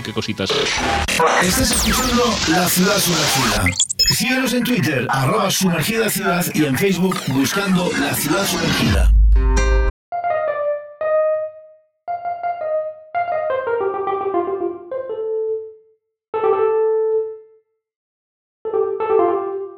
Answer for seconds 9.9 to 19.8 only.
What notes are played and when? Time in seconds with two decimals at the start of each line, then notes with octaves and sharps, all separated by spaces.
10.12 F5
10.24 F5
10.30 D#5
10.48 D5
11.01 D#5
12.08 F5
12.25 F5
12.43 F5
12.61 D#5
13.15 F5
13.28 F5
13.32 D#5
13.50 C5
13.67 A#4
13.81 G4
13.94 G4
14.07 G4
14.21 G4
14.34 F4
14.47 G4
14.61 F4
14.92 C5
15.09 A4
16.34 A4
16.44 G4
16.53 A4
18.65 A4
18.74 G4
19.00 A4
19.10 G4
19.19 F4
19.28 G4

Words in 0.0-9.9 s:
qué cositas. Estás escuchando La Ciudad Sumergida. Síguenos en Twitter, arroba sumergida ciudad y en Facebook buscando La Ciudad Sumergida.